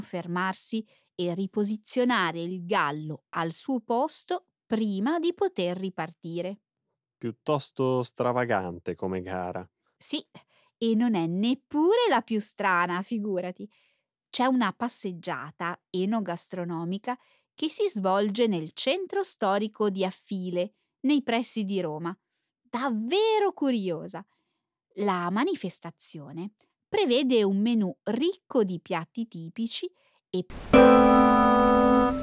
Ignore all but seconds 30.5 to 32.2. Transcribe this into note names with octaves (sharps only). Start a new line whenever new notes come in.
A3 B3 C4 B4 D5 G5 E6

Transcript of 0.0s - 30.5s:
fermarsi e riposizionare il gallo al suo posto prima di poter ripartire. Piuttosto stravagante come gara. Sì, e non è neppure la più strana, figurati. C'è una passeggiata enogastronomica che si svolge nel centro storico di Affile, nei pressi di Roma davvero curiosa. La manifestazione prevede un menù ricco di piatti tipici e